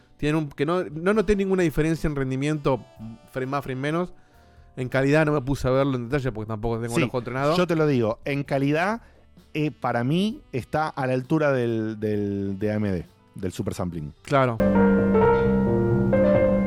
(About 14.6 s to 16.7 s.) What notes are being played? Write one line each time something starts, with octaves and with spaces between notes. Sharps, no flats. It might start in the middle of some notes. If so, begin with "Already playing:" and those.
Already playing: G1 D3 C5 D5
G2 A#4
G1
A4
C2 A#4
C2
A#2
C2
G2 C5
D5
G1 C5